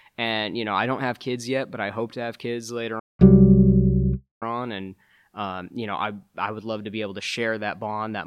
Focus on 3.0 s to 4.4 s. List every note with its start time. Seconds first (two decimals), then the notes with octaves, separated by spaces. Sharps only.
3.21 C2 F#3 G3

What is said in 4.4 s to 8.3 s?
on, and um, you know, I I would love to be able to share that bond that